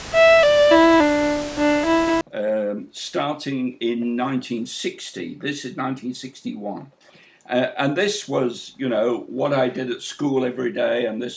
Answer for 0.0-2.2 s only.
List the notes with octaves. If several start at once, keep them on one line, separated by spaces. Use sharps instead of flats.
E5
D5
E4
D4
D4
E4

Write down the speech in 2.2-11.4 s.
um, starting in 1960. This is 1961. Uh, and this was, you know, what I did at school every day and this